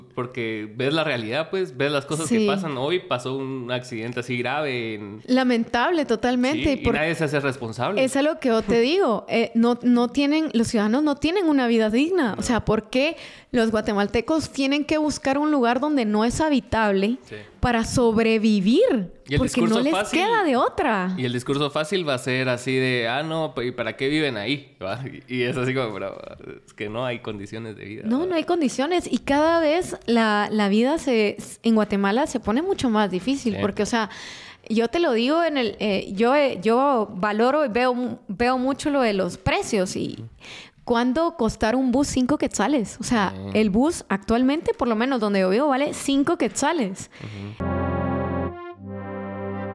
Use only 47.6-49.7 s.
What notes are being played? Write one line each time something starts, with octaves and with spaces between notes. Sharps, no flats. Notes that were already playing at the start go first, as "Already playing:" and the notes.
Already playing: F2 C3 G3 C#4
G4
G4
F4
G2 G3 C4
G4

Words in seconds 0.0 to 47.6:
Porque ves la realidad, pues, ves las cosas que pasan. Hoy pasó un accidente así grave. Lamentable, totalmente. y nadie se hace responsable. Es lo que yo te digo. Eh, no, no tienen, los ciudadanos no tienen una vida digna. O sea, ¿por qué los guatemaltecos tienen que buscar un lugar donde no es habitable para sobrevivir. porque no les queda de otra. Y el discurso fácil va a ser así de, ah, no, ¿y para qué viven ahí? Y es así como, es que no hay condiciones de vida. No, no hay condiciones. Y cada vez la, vida se, en Guatemala se pone mucho más difícil. Porque, o sea, yo te lo digo en el... Eh, yo, eh, yo valoro y veo, veo mucho lo de los precios y... ¿Cuándo costar un bus 5 quetzales? O sea, el bus actualmente, por lo menos donde yo vivo, vale 5 quetzales.